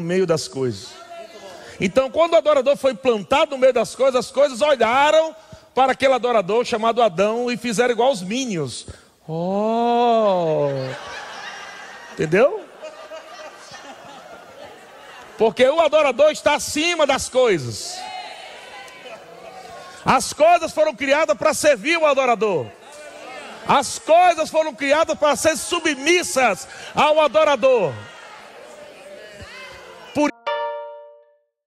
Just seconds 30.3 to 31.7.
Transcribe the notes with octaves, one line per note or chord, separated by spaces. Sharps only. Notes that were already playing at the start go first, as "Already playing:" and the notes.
Already playing: A#3
A#4 D5